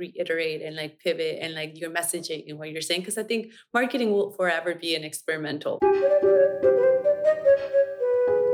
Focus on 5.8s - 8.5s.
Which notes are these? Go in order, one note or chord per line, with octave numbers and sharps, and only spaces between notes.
G4 G#5
C#5
D5
G4 D5
C#5
G4 C5
B4
C5
D5
D#5
C#5
C#5
B4
G#4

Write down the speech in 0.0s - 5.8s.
reiterate and like pivot and like your messaging and what you're saying. Cause I think marketing will forever be an experimental